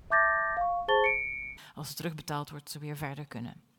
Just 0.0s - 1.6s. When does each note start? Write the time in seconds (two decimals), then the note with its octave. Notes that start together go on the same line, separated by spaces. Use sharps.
0.10 E5 A5 D6 G6 A6 A#6
0.57 F5 C#6
0.88 G#4 C5 A5 C#6 A6 G7
1.04 C#7 D7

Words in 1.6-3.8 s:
als het terugbetaald wordt, ze weer verder kunnen.